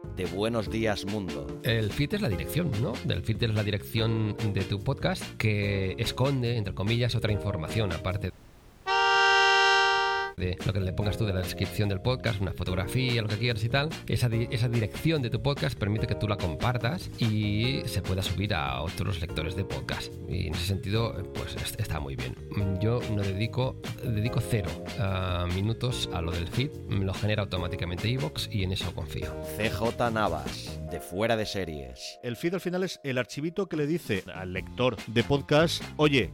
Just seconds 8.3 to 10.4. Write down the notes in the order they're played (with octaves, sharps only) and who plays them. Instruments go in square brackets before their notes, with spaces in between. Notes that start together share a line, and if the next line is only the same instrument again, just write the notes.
[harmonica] G4 A#4